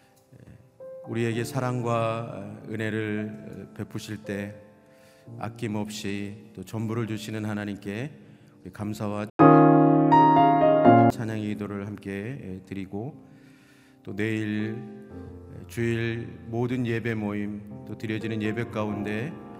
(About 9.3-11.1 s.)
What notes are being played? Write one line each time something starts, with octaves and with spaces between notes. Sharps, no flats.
D#3 C#4 F4 D#6
A#5
F5
D#5
A#2 A#3 C#4 F4 F5